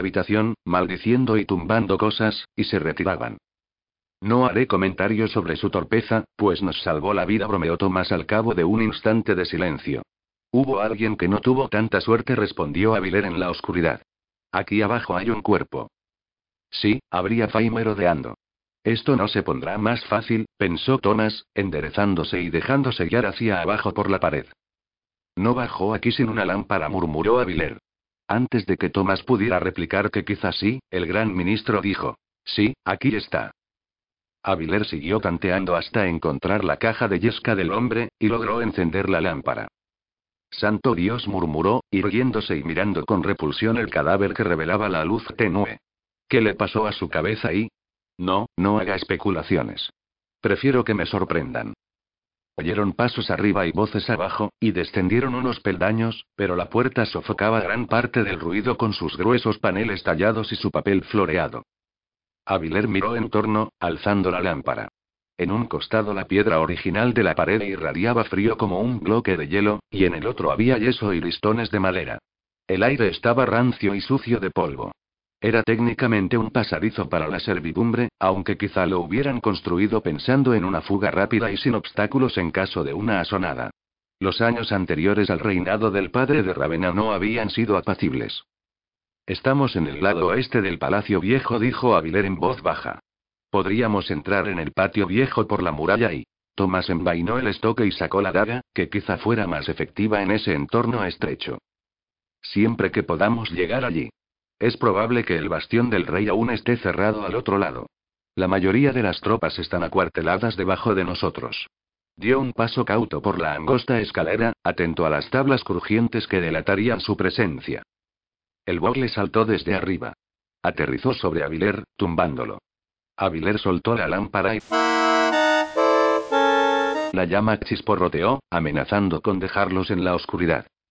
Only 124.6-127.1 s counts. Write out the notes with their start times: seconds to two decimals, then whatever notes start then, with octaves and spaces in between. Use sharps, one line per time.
124.72 A#3 E4 E5 F#5 B5 C6
125.32 D#4 F#5 A5 A#5 F#6
125.77 E4 A4 C5 D5
126.32 C#4 A4 A#4 A5
126.94 D#4 A#5